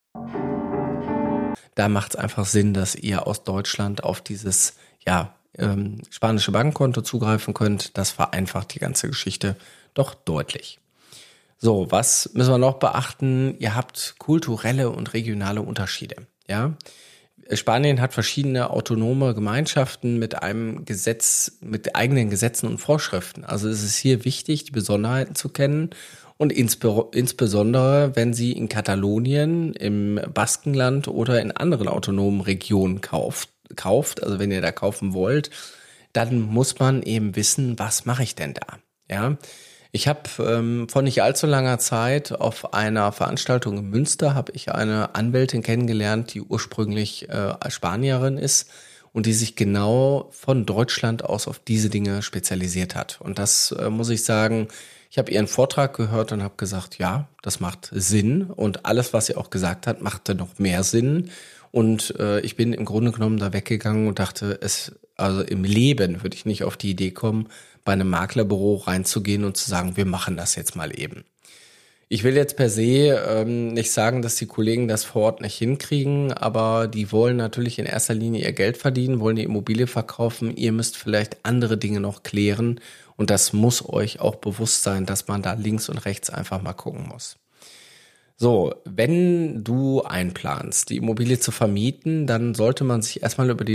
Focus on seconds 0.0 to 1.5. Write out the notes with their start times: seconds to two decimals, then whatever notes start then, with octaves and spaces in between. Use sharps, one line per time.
0.15 F#1
0.33 E2 C#3 G3 D4
0.52 F#1
0.71 E2 C#3 G3 D4
0.89 E2
1.07 B2 A3 D4
1.25 E2